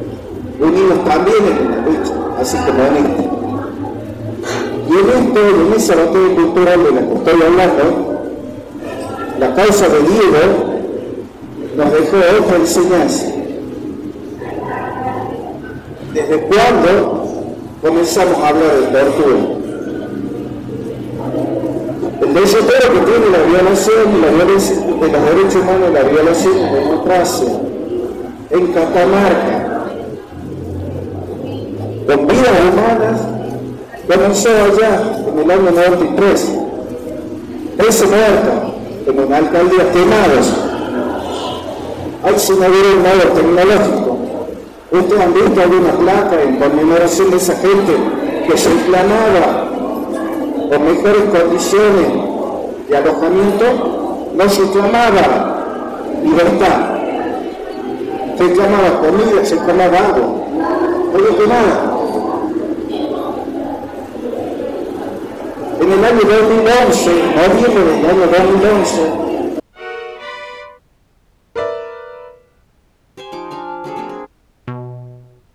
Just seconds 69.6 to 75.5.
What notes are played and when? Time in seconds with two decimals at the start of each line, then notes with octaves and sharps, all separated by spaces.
69.77 F#4 A4 A#4 D#5 F#5
70.18 B4 D5 B5 C6
71.56 A#4 B4 D5 E5
73.17 G4 C5 G#5
73.32 F3 D#4 D6
73.51 D4 F5 G#5
73.84 F#3 D4 G#4 A4
73.96 F#3 A#3 C4 D4
74.09 G#4
74.68 B2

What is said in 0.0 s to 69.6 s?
unidos también en la lucha, así como en esta. Y en esto, en esa batalla cultural de la que estoy hablando, la causa de Diego nos dejó otra enseñanza. ¿Desde cuándo comenzamos a hablar de tortura. El desespero que tiene la violación la de los derechos humanos, la violación de democracia en Catamarca, con vidas humanas, comenzó allá en el año 93. Ese muerto en una alcaldía quemados. Hay haber un modo tecnológico Ustedes han visto alguna placa en conmemoración de esa gente que se reclamaba por mejores condiciones de alojamiento, no se reclamaba libertad, se reclamaba comida, se reclamaba agua, no que nada. En el año 2011, noviembre del año 2011,